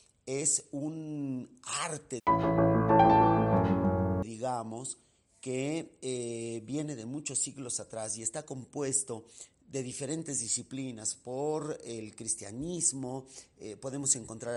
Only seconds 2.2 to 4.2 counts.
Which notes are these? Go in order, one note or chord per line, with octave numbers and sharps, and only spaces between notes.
A1 B5
A1
A1
A2
A1 A5
G5
A1 A5
E3
A2
F#2
F#2
F#2